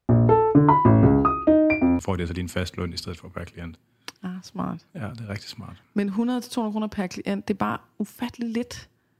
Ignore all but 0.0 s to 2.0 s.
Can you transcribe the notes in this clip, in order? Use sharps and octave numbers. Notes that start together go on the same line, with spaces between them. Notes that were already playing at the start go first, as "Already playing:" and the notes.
A#1
A4
D3
B5
A1
C#2
D#6
D#4
D7
F2